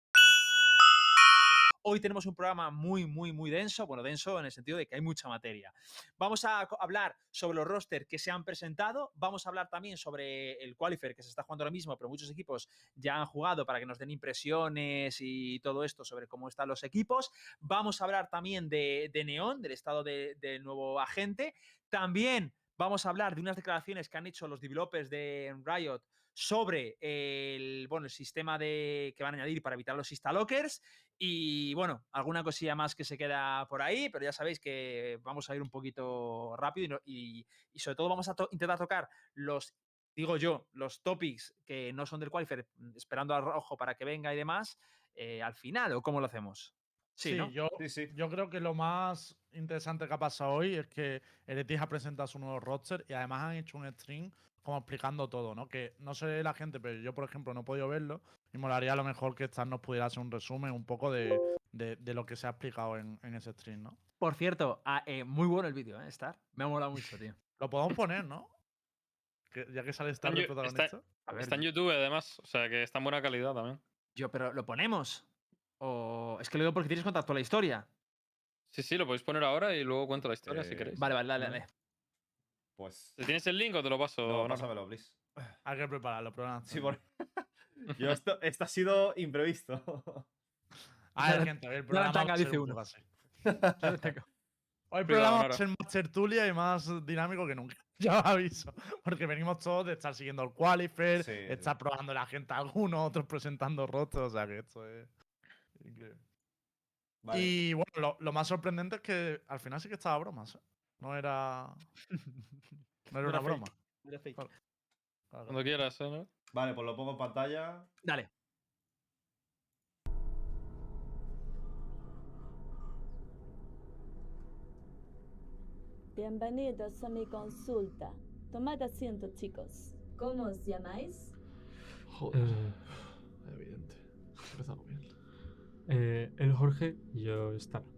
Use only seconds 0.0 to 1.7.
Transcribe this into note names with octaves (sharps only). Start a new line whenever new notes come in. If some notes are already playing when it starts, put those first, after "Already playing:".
F#6 E7 F#7
D#6 E6
C#6 F6 A#6 D7 D#7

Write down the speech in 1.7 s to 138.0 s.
Hoy tenemos un programa muy, muy, muy denso. Bueno, denso en el sentido de que hay mucha materia. Vamos a hablar sobre los rosters que se han presentado. Vamos a hablar también sobre el qualifier que se está jugando ahora mismo, pero muchos equipos ya han jugado para que nos den impresiones y todo esto sobre cómo están los equipos. Vamos a hablar también de, de Neon, del estado de- del agente. También vamos a hablar de unas declaraciones que han hecho los developers de Riot sobre el, bueno, el sistema de, que van a añadir para evitar los instalockers. Y bueno, alguna cosilla más que se queda por ahí, pero ya sabéis que vamos a ir un poquito rápido y, y- sobre todo vamos a intentar tocar los, digo yo, los topics que no son del qualifier, esperando al rojo para que venga y demás, eh, al final, ¿o cómo lo hacemos? Sí, ¿no? yo, Sí, sí. yo creo que lo más interesante que ha pasado hoy es que Eretis ha presentado su nuevo roster y además han hecho un stream como explicando todo, ¿no? Que no sé la gente, pero yo, por ejemplo, no he podido verlo y molaría a lo mejor que Star nos pudiera hacer un resumen un poco de, de- de lo que se ha explicado en, en ese stream, ¿no? Por cierto, ah, eh, muy bueno el vídeo, ¿eh? Star. Me ha molado mucho, tío. Lo podemos poner, ¿no? Que- ya que sale Star de Yu- protagonista. A ver, Está en YouTube además, o sea que está en buena calidad también. yo, pero ¿lo ponemos? O es que lo digo porque tienes contacto a la historia. Sí, sí, lo podéis poner ahora y luego cuento la historia si Eh, queréis. Vale, vale, dale, dale. Pues. Tienes el link o te lo paso. No, pásamelo, please. Hay que prepararlo, pero Sí, por... Yo esto, esto ha sido imprevisto. A ver, gente, el programa va a ser uno. Hoy el programa va a ser más tertulia y más dinámico que nunca. Ya os aviso. Porque venimos todos de estar siguiendo el Qualifier, Sí, estar sí. probando la gente a algunos, otros presentando rostros. O sea que esto es increíble. Vale. Y bueno, lo, lo más sorprendente es que al final sí que estaba bromas. ¿eh? No era. No era una fake. broma. Era fake. Claro, claro. Cuando quieras, ¿eh? ¿no? Vale, pues lo pongo en pantalla. Dale. Bienvenidos a mi consulta. Tomad asiento, chicos. ¿Cómo os llamáis? Joder. Evidente. Empezamos bien. Eh, el Jorge y yo Star.